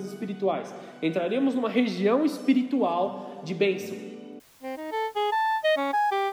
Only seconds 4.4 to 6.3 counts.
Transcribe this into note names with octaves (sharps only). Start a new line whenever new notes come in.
C4
D#4
A4
G#4
A5
D#5
C#4
G#5
G4